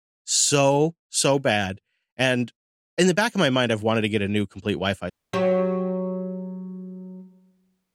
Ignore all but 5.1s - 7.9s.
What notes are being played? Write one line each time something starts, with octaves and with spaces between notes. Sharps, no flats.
F#3 G4 C#5